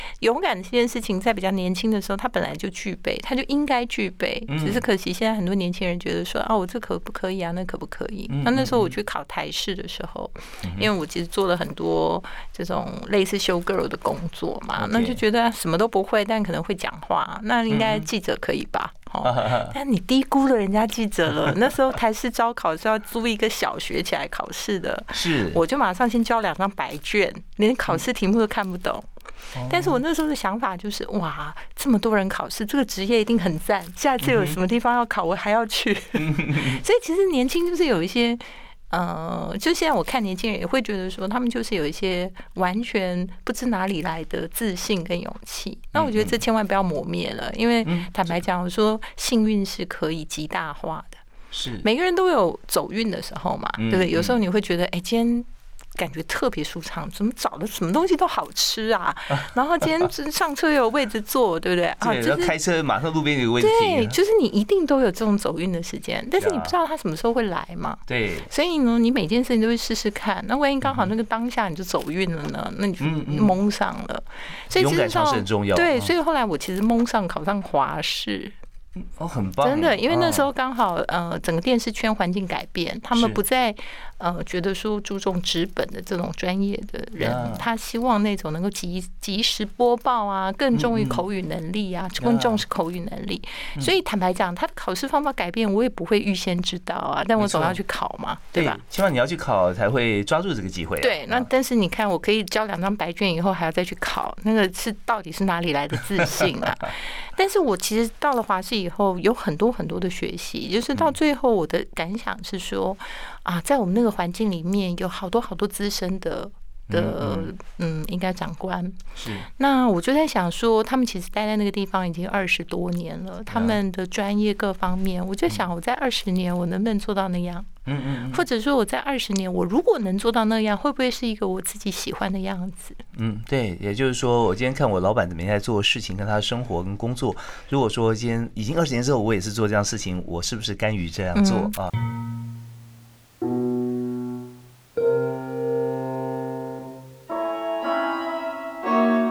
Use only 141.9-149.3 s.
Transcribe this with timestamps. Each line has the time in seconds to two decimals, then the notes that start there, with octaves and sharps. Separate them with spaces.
141.94 A#2
143.42 B2
144.97 C3 A#4
147.29 A3 E4 C#5 G#5 A#5
147.82 C4 C#4 D#4 E4 B5
148.27 E5
148.83 A#3 D#4 F#4 C#5 C#6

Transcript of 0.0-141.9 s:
勇敢这件事情，在比较年轻的时候，他本来就具备，他就应该具备，只是可惜现在很多年轻人觉得说，啊，我这可不可以啊？那可不可以？那那时候我去考台试的时候，因为我其实做了很多 这种类似修 girl 的工作嘛，那就觉得什么都不会。但可能会讲话，那应该记者可以吧？哦，但你低估了人家记者了。那时候台式招考是要租一个小学起来考试的， 是，我就马上先交两张白卷，连考试题目都看不懂。但是我那时候的想法就是，哇，这么多人考试，这个职业一定很赞。下次有什么地方要考，我还要去。所以其实年轻就是有一些。呃，就现在我看年轻人也会觉得说，他们就是有一些完全不知哪里来的自信跟勇气。那我觉得这千万不要磨灭了，因为坦白讲，我说幸运是可以极大化的。是每个人都有走运的时候嘛，对不对？有时候你会觉得，哎，今天感觉特别舒畅，怎么找的什么东西都好吃啊？然后今天上车又有位置坐，对不对？啊， 就是开车马上路边有位置对，就是你一定都有这种走运的时间，但是你不知道他什么时候会来嘛。对，所以呢，你每件事情都会试试看。那万一刚好那个当下你就走运了呢？那你就蒙上了。所以勇敢尝试很重要。对，所以后来我其实蒙上考上华视。哦，很棒！真的，因为那时候刚好呃，整个电视圈环境改变，他们不再呃觉得说注重纸本的这种专业的人，他希望那种能够及及时播报啊，更重于口语能力啊，更重视口语能力。所以坦白讲，他的考试方法改变，我也不会预先知道啊，但我总要去考嘛，对吧？希望你要去考才会抓住这个机会。对，那但是你看，我可以交两张白卷以后，还要再去考，那个是到底是哪里来的自信啊？但是我其实到了华视以后，有很多很多的学习，就是到最后我的感想是说，啊，在我们那个环境里面，有好多好多资深的的，嗯，应该长官是。那我就在想说，他们其实待在那个地方已经二十多年了，他们的专业各方面，我就想我在二十年我能不能做到那样？嗯嗯，或者说我在二十年，我如果能做到那样，会不会是一个我自己喜欢的样子？嗯，对，也就是说，我今天看我老板怎么在做事情，跟他的生活跟工作。如果说今天已经二十年之后，我也是做这样事情，我是不是甘于这样做啊？